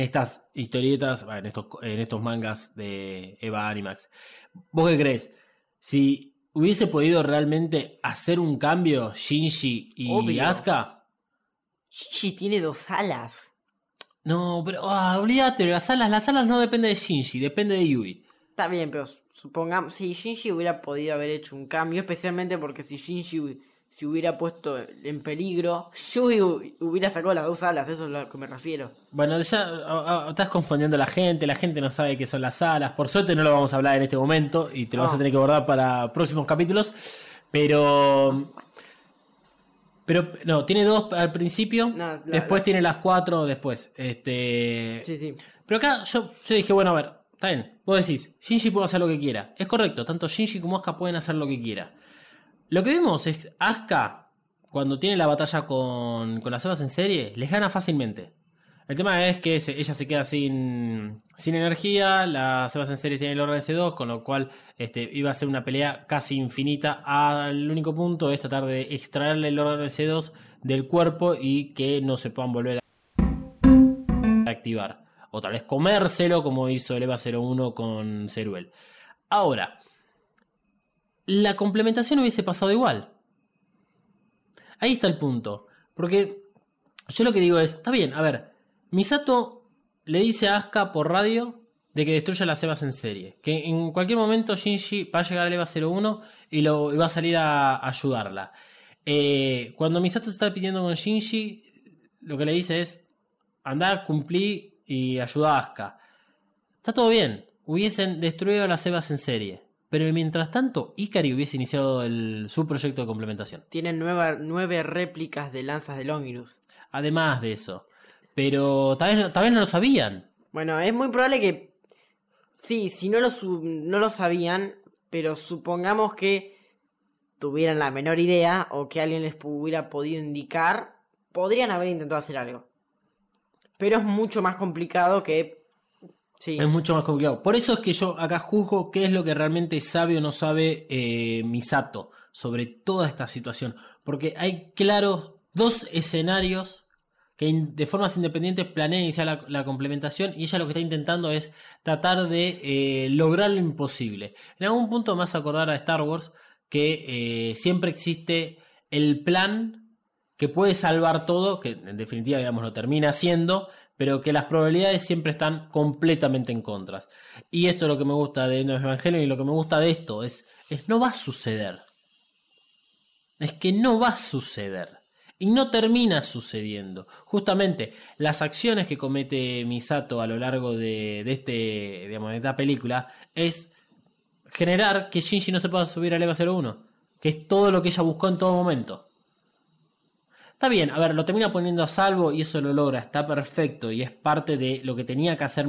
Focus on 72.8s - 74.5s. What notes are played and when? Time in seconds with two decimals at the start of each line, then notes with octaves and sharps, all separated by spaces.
73.19 C4
73.64 C4
74.09 B3
74.23 A3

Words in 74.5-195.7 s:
a activar. O tal vez comérselo como hizo el EVA 01 con Ceruel. Ahora, la complementación hubiese pasado igual. Ahí está el punto. Porque yo lo que digo es, está bien, a ver, Misato le dice a Asuka por radio de que destruya las Evas en serie. Que en cualquier momento Shinji va a llegar al EVA 01 y, lo, y va a salir a, ayudarla. Eh, cuando Misato se está pidiendo con Shinji, lo que le dice es, anda, cumplí y ayuda a Asuka. Está todo bien, hubiesen destruido las Evas en serie. Pero mientras tanto, Ikari hubiese iniciado el- su proyecto de complementación. Tienen nueva- nueve réplicas de lanzas de Longinus. Además de eso. Pero tal vez, no- tal vez no lo sabían. Bueno, es muy probable que. Sí, si no lo, no lo sabían, pero supongamos que tuvieran la menor idea o que alguien les hubiera podido indicar, podrían haber intentado hacer algo. Pero es mucho más complicado que. Es mucho más complicado. Por eso es que yo acá juzgo qué es lo que realmente sabe o no sabe eh, Misato sobre toda esta situación. Porque hay claros dos escenarios que de formas independientes planean iniciar la, complementación y ella lo que está intentando es tratar de eh, lograr lo imposible. En algún punto hace acordar a Star Wars que eh, siempre existe el plan que puede salvar todo, que en definitiva, digamos, lo termina haciendo, pero que las probabilidades siempre están completamente en contras. Y esto es lo que me gusta de End of Evangelion y lo que me gusta de esto es, es no va a suceder. Es que no va a suceder. Y no termina sucediendo. Justamente las acciones que comete Misato a lo largo de, de este, digamos, de esta película es generar que Shinji no se pueda subir al EVA 01. Que es todo lo que ella buscó en todo momento. Está bien, a ver, lo termina poniendo a salvo y eso lo logra, está perfecto y es parte de lo que tenía que hacer